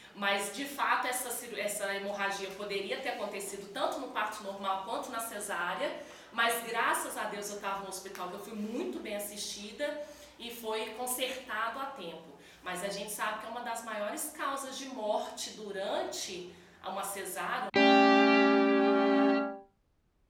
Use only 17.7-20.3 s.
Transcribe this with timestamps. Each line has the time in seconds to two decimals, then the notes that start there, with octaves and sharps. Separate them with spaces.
17.76 G3 A3 C#4 G4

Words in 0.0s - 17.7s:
Mas de fato essa, essa hemorragia poderia ter acontecido tanto no parto normal quanto na cesárea, mas graças a Deus eu estava no hospital eu fui muito bem assistida e foi consertado a tempo. Mas a gente sabe que é uma das maiores causas de morte durante uma cesárea